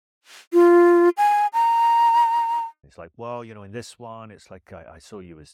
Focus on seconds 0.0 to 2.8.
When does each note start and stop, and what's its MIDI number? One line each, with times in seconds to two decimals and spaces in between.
0.53 1.09 65
1.17 1.47 80
1.53 2.65 82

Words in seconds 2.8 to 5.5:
It's like, well, you know, in this one, it's like I, I saw you as